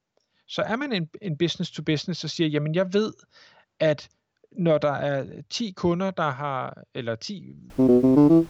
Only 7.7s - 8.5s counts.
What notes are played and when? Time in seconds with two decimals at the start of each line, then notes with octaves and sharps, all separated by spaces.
7.78 C3
7.88 B2
8.03 C3
8.16 D3
8.29 E3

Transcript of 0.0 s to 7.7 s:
Så er man en, en business to business så siger, jamen jeg ved, at når der er 10 kunder, der har, eller 10